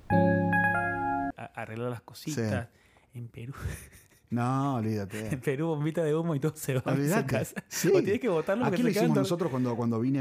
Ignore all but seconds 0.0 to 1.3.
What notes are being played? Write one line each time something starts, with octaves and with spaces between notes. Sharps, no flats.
G#2 F3 C#4 G#5
G#5
G#5
F5